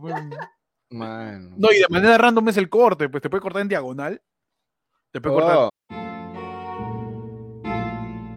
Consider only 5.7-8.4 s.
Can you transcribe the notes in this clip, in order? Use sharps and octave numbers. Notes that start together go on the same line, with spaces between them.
F#2 F3 A3 F4 A4
F#4 A#4
C2 A#2 A3
A#1 A2 F#3 F4 A4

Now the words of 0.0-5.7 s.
pues. No, y de manera random es el corte, pues te puede cortar en diagonal. Cortar Oh.